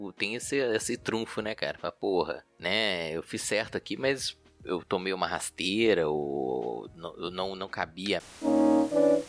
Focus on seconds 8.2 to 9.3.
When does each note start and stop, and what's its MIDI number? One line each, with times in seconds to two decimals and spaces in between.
8.43 8.83 46
8.43 8.83 58
8.43 8.83 61
8.43 8.83 63
8.91 9.15 52
8.91 9.15 61
8.91 9.15 62
8.91 9.15 71
8.91 9.15 74